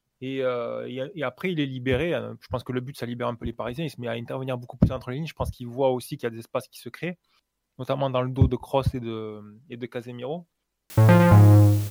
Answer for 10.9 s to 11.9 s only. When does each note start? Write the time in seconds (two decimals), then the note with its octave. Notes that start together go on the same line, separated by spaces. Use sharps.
10.97 A2
11.09 F3
11.20 F3
11.31 G#2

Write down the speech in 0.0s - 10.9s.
Et, euh, après, il est libéré. Euh, je pense que le but, ça libère un peu les Parisiens. Il se met à intervenir beaucoup plus entre les lignes. Je pense qu'il voit aussi qu'il y a des espaces qui se créent, notamment dans le dos de Kroos et de, et de Casemiro.